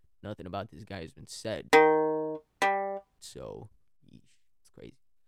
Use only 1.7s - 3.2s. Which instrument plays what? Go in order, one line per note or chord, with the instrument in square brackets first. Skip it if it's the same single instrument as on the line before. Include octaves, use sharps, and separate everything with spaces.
[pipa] D#3
G3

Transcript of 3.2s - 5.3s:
So, yeesh, it's crazy.